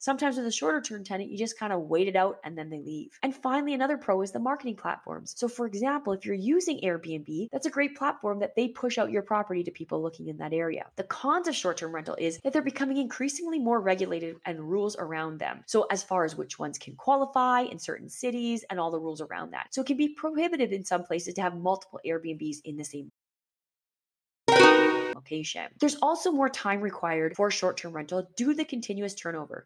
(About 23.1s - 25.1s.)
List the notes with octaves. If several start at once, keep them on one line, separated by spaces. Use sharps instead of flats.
D#4 F#4 A#4 B4 G5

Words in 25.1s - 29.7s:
location. There's also more time required for short-term rental due to the continuous turnover.